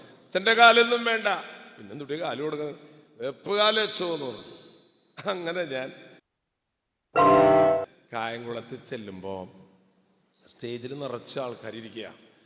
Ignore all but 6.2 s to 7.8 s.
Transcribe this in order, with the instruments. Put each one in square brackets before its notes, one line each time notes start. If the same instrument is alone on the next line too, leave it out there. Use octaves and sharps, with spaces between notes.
[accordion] G2 C3 D#3 [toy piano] B4 F5 C6 [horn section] E5